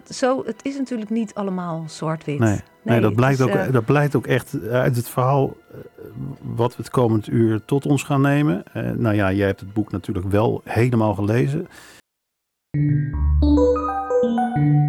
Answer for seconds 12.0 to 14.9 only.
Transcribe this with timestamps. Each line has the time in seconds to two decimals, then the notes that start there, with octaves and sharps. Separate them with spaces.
12.74 D3
12.89 B2
13.13 D2
13.42 D4
13.57 B4
13.76 D#6
13.88 G5
14.10 B4
14.23 A#3
14.38 F#5
14.56 D3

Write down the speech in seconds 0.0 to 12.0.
zo, het is natuurlijk niet allemaal zwart-wit. Nee, nee, dat, blijkt ook, eh, dat blijkt ook echt uit het verhaal eh, wat we het komend uur tot ons gaan nemen. Eh, nou ja, jij hebt het boek natuurlijk wel helemaal gelezen.